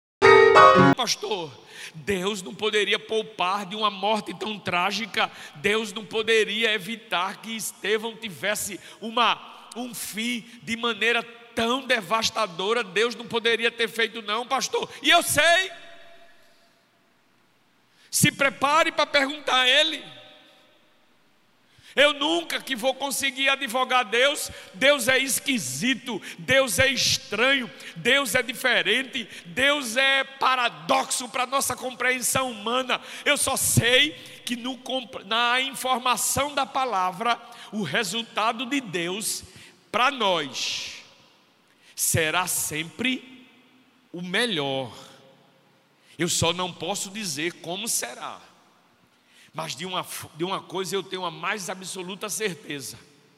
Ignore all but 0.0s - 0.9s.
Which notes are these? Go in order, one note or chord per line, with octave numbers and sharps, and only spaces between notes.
G4 A4 A#4 D#6 A#6 C#7
C5 D#5 C#6 D#6 F#6
C#3 F#3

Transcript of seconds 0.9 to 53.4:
pastor. Deus não poderia poupar de uma morte tão trágica. Deus não poderia evitar que Estevão tivesse uma, um fim de maneira tão devastadora. Deus não poderia ter feito, não, pastor. E eu sei. Se prepare para perguntar a Ele. Eu nunca que vou conseguir advogar Deus, Deus é esquisito, Deus é estranho, Deus é diferente, Deus é paradoxo para nossa compreensão humana. Eu só sei que no, na informação da palavra, o resultado de Deus para nós será sempre o melhor eu só não posso dizer como será. Mas de uma, de uma coisa eu tenho a mais absoluta certeza: